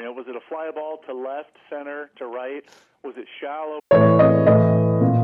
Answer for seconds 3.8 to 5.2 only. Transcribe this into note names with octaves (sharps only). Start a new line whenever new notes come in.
A2 E3 C#5
D#5
A2 E3 D#5
A#2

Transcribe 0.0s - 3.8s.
You know, was it a fly ball to left, center, to right? Was it shallow?